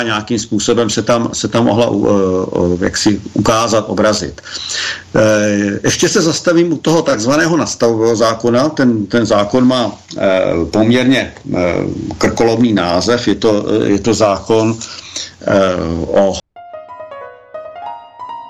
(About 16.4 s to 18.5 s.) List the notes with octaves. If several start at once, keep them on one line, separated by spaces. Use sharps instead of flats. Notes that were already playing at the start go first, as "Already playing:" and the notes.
F5
D#5
B5
D#5
C#5
B4
D#5
D#5
F5
G#5
A#5
B5
A#5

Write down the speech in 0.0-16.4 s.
nějakým způsobem se tam, se tam mohla uh, uh, jaksi ukázat, obrazit. Uh, ještě se zastavím u toho takzvaného nastavového zákona. Ten, ten zákon má poměrně krkolomný název. Je to, je to zákon o,